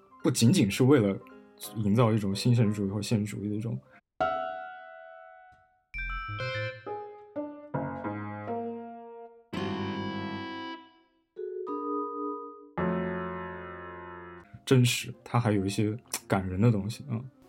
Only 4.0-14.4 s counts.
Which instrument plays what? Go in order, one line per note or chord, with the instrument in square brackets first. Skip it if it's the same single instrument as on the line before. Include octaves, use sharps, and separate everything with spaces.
[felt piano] E5 F#5 E6 F6
[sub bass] F1 [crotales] G6 D7
[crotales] E6
[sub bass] G#2
[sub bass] B2 [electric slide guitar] C5 [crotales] F#6
[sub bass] A2 [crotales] A6
[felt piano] G#4
D4
F#1
G#2
A#3
[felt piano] G#1 G2 [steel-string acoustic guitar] C4 F#4 [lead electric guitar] E4 C6
[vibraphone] F#4 G#4 A4
D4 G#4 A#4 B5 D#6
[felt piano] F2 F#3 A3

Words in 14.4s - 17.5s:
真实，它还有一些感人的东西啊。